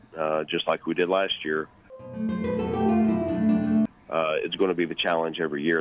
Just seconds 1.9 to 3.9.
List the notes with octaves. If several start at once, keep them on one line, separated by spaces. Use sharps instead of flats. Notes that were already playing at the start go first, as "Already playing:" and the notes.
Already playing: C5
B2
A3
A3 C5
B2 B4
B2 A4
A3 G4
A3 F4
B2 E4
B2
D4
A3
C3 D4
A3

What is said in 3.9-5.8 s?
uh, is going to be the challenge every year.